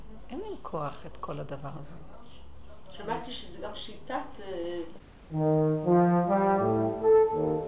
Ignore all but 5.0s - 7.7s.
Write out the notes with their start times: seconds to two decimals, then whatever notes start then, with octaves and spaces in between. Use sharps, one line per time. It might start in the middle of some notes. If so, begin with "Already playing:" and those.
5.33 D#3
5.86 F3
6.29 G3
6.59 A2
7.02 A4
7.33 D#2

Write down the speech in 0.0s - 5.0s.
אין להם כוח את כל הדבר הזה. שמעתי שזה גם שיטת אה,